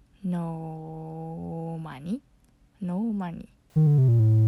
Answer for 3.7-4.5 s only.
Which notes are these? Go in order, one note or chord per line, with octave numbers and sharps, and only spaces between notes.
D#3
D3
C3
A#2
A2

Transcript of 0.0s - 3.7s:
No Money No Money